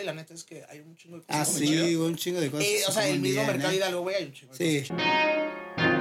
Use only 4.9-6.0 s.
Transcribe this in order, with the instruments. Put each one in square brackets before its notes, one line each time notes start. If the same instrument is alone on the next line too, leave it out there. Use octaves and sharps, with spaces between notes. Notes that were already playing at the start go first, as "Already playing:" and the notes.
Already playing: [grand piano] F3 G#3 C#4 F#4
[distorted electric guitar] D#4
[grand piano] D#3 F#3 C4 D#4 [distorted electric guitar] F4